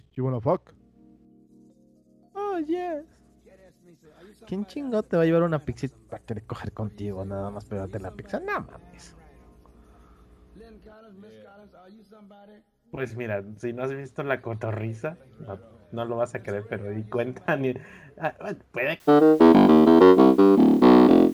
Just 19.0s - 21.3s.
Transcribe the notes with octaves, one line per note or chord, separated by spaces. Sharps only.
D3
D#3
E2
G1
D#2
E2
F#2
C2
G2
D1
B1
F1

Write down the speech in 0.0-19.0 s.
you wanna fuck? Oh yes. ¿Quién chingo te va a llevar una pizza para querer coger contigo? Nada más pegarte la pizza. No mames. Pues mira, si no has visto la cotorriza, no, no lo vas a creer, pero di cuenta ni. Ah, puede